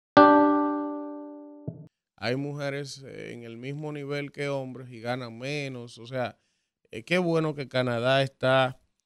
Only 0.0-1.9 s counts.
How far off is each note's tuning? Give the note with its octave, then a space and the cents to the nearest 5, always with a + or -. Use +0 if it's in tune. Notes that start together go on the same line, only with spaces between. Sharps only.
D4 +0 G4 +0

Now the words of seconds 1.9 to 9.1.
hay mujeres eh, en el mismo nivel que hombres y ganan menos. O sea, eh, qué bueno que Canadá está